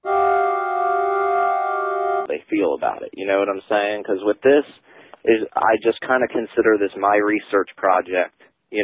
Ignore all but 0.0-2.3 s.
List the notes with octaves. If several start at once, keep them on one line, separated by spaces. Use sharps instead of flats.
F#4 G4 D#5 F5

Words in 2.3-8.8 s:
they feel about it. You know what I'm saying? Because with this, is I just kind of consider this my research project. You